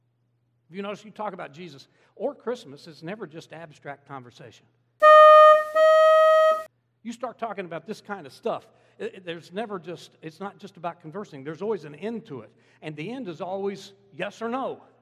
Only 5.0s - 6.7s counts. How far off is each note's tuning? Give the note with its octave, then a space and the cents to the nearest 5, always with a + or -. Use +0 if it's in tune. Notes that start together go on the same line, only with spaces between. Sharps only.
D#5 -20
D#5 +25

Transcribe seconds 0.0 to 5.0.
If you notice, you talk about Jesus or Christmas, it's never just abstract conversation.